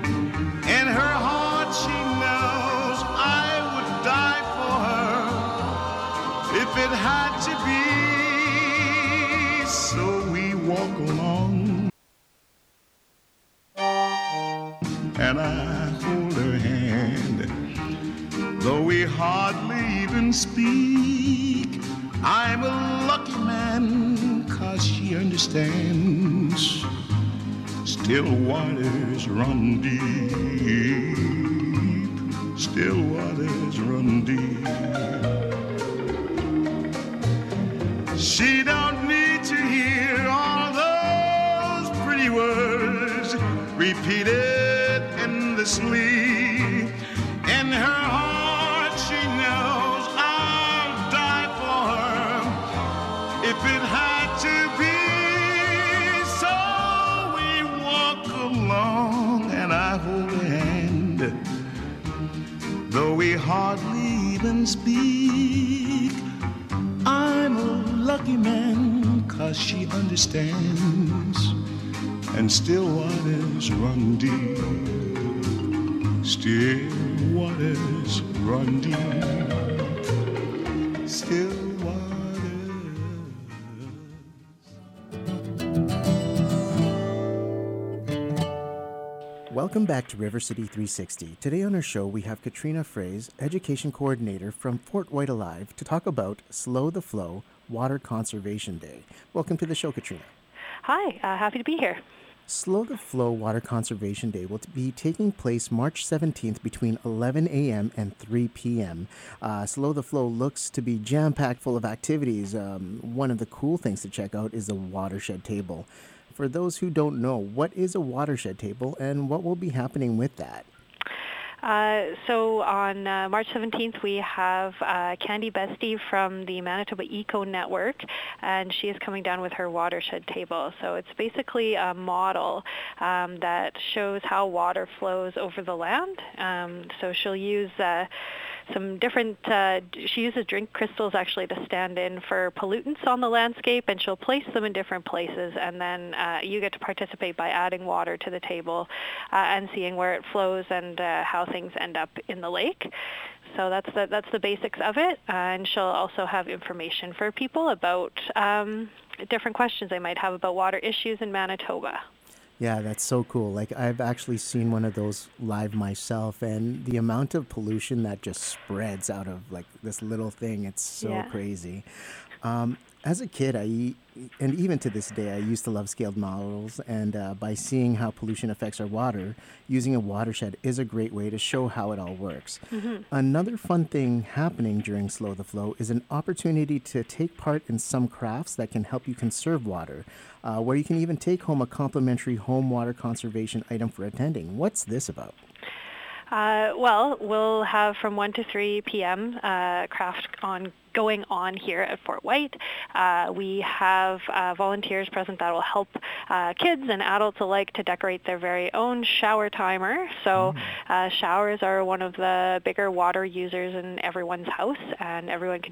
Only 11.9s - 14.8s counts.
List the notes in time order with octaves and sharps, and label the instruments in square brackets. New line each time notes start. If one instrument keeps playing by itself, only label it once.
[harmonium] G3 D5 [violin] G5 A#5
[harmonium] D#3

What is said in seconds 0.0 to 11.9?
In her heart, she knows I would die for her if it had to be. So we walk along